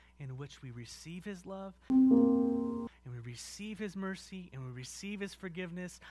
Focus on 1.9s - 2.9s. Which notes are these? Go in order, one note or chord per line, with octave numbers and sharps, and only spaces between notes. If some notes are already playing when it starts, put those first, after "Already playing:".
Already playing: C4
A#3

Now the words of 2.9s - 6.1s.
and we receive His mercy and we receive His forgiveness.